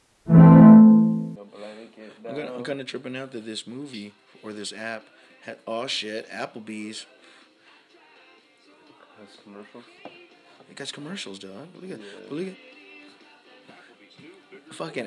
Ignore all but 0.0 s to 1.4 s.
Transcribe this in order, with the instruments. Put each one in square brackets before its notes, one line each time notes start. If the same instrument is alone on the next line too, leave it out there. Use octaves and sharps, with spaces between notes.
[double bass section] E3 A3 C4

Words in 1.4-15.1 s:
a blanket. I'm kind, I'm kind of tripping out that this movie or this app had oh shit Applebee's. Has commercials. It got commercials, dog. Look at Yeah. look at. Fucking